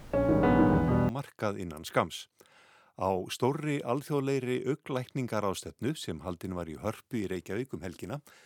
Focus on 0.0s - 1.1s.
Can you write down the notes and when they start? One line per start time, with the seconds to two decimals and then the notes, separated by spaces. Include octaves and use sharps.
0.13 A#1 C#4
0.28 G#2 D#3 G3
0.43 A#1 B3
0.58 G#2 D#3 G3
0.73 E2
0.88 B2 G3